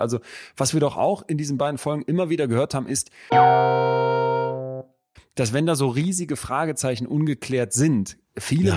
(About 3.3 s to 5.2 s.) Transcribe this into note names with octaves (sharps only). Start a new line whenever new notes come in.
C3 A#4 F#5